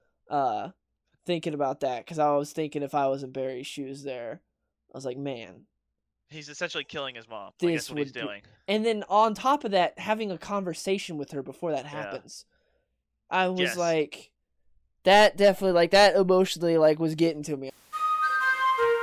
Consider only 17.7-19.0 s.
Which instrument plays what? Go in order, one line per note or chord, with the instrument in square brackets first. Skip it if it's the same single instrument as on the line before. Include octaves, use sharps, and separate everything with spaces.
[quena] D#6
G6
C6
A#4